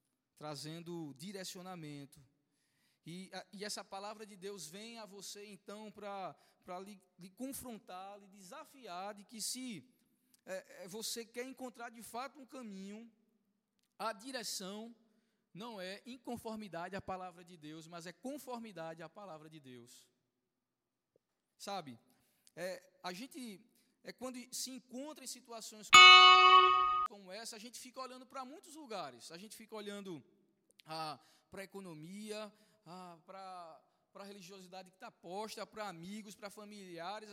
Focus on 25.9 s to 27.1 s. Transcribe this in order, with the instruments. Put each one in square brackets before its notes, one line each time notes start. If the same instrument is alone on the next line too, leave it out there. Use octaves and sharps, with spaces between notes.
[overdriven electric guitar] F#4 [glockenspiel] D#6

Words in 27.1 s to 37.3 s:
como essa, a gente fica olhando para muitos lugares. A gente fica olhando ah, para a economia, ah, para para a religiosidade que está posta, para amigos, para familiares,